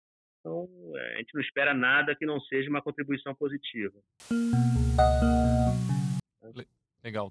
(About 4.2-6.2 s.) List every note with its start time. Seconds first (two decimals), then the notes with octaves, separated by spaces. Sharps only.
4.31 A#3
4.53 B2
4.76 C#2
4.98 C#2 D#5 F#5
5.22 A#3
5.44 B2
5.67 F#3
5.89 C#3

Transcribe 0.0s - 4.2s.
Então é, a gente não espera nada que não seja uma contribuição positiva.